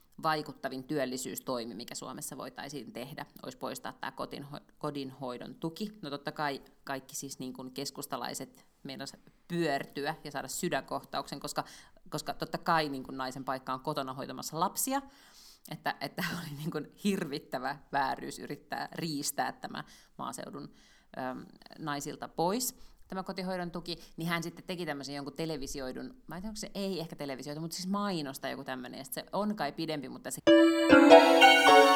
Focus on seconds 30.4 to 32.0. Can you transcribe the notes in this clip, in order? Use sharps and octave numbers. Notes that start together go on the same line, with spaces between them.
E4 D5
C#4 D4 E4 C5
B4 E5 F#5 G#5 A#5
G5 F#6 C#7 F7 G7
A4 C#5 F#5 A#5 C#6